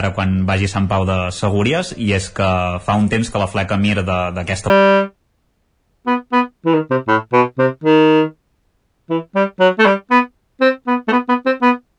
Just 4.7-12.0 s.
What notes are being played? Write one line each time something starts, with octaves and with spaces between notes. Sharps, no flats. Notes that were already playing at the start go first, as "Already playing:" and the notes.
Already playing: G3
B3
B3
E3
D#3
C3
A2
B2
C3
D#3
E3
G3
F#3
A3
G3
B3
C4
B3
A3
B3
B3
C4
B3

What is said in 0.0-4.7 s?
d'ara quan vagi a Sant Pau de Segúries, i és que fa un temps que la fleca Mir d'aquesta